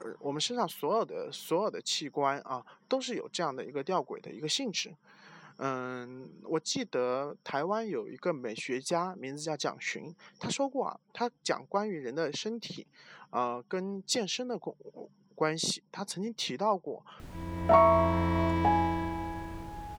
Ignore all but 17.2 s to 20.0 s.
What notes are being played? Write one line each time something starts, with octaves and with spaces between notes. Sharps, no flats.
F2 E4
E5 A#5 C#6
G#5